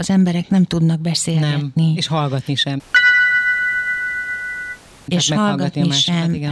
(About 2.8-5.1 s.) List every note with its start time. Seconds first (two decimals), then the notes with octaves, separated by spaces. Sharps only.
2.95 F#6 B6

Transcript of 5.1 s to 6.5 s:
És hallgatni a másikat, sem. Igen.